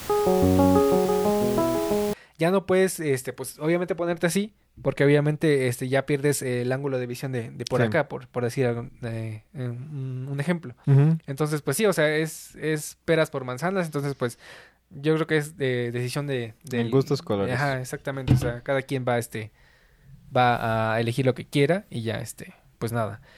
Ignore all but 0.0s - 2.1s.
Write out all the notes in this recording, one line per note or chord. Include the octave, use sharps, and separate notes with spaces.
G#4
F#3
F#2
C#4
G#4
F#3
G#4
G#3
B2
E4
G#4
G#3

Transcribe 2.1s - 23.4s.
ya no puedes, este, pues, obviamente ponerte así, porque obviamente, este, ya pierdes eh, el ángulo de visión de, de por Sí. acá, por, por decir algo, eh, eh, un un ejemplo. Entonces, pues sí, o sea, es, es peras por manzanas. Entonces, pues, yo creo que es de decisión de... En gustos colores. Ajá, exactamente. O sea, cada quien va, este, va a elegir lo que quiera y ya, este, pues nada.